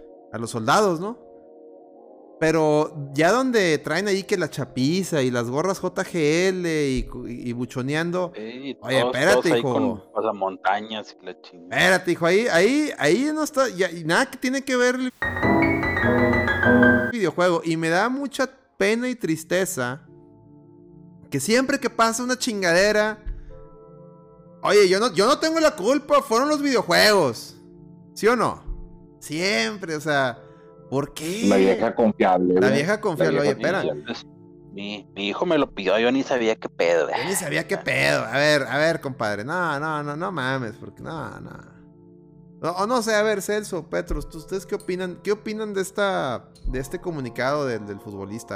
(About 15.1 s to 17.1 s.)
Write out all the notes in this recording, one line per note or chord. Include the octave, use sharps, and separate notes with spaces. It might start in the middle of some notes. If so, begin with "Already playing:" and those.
A#6
A#6
C#3 G3 C#4 E4 B6
C#7
B6
A#6
A#2 G#3 B3 G#6
B6
B6
G#6
A#2 G#3 B3 G6
G6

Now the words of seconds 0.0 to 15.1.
a los soldados, ¿no? Pero ya donde traen ahí que la chapiza y las gorras JGL y, buchoneando. Sí, Oye, espérate, hijo. con pasamontañas y la chingada. Espérate, hijo, ahí, ahí, ahí no está, ya- y nada que tiene que ver el